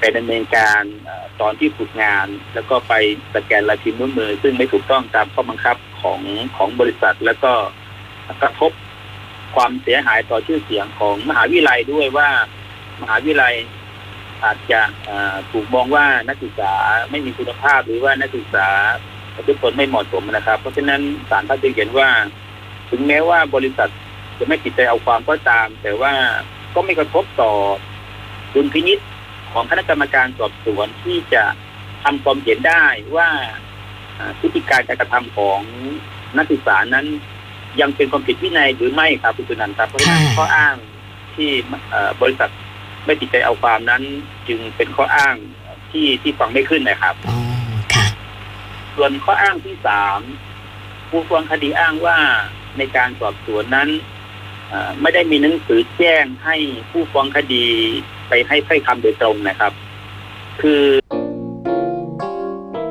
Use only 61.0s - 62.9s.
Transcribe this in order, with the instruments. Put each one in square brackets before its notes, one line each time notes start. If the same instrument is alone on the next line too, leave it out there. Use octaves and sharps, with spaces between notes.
[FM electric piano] A#2 F3 A#3 C#4 [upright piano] D4
[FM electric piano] C#3 E3 A#3 C#4 [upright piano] F4
[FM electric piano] G3 C#4 F4 C#5
[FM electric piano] E3 A#3 [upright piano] E4